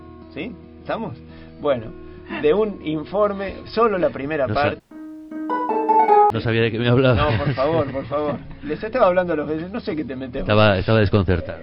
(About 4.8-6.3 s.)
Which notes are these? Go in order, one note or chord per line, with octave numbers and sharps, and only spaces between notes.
D#4
D#4
B4 B5
D#4 A4 A5
A4 A5
F#5
G#4 B4 G#5